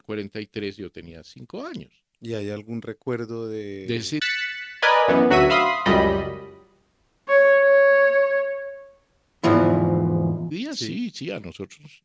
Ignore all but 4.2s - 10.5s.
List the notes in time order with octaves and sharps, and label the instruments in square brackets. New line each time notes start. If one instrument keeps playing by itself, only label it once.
[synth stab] F#6 A6 B6 C#7 E7
A#4 B4 D5 D#5 G#5 B5
F#2 E3 B3
D2 F#3 F#4 E5 B6 D#7
E5 F5 B5 C6 D#6
C#2 F#2 G3 D#5 B5
[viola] C#5
C#5
[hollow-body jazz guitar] E2 G#2 E3 F3 E4